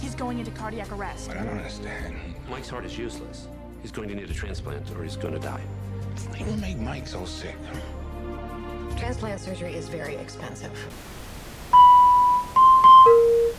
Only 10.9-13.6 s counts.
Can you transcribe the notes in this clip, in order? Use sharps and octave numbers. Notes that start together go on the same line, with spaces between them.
B5
C6
C6
A#4